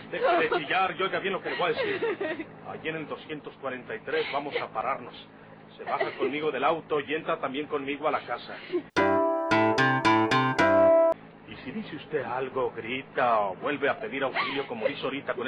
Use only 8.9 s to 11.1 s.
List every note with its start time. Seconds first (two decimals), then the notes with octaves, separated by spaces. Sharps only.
8.96 G2 E4 G4 D5
9.51 A2
9.78 C3
10.05 A2
10.31 C3
10.58 G2 E4 C5 E5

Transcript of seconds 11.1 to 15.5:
Y si dice usted algo, grita o vuelve a pedir auxilio como hizo ahorita con